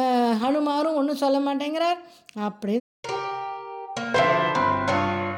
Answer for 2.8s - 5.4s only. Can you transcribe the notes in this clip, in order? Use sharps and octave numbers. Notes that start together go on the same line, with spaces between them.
G4 A#4
A#3
D3 F3 E4 C5 E5
G1 C4 B5 C6
G2 B3 F4 C#5